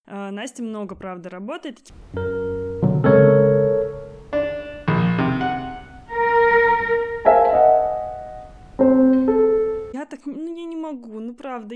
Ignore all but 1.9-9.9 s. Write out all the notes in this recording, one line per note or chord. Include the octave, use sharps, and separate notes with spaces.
F#2 A#4
B2 D3 F#3
C#3 G#3 C4 A4 A#4 C#5
D4
A#1
C3
F#5
A#4
A#4 C5 E5 F5 G#5 A5
D#5 F#5
C4 C5
A4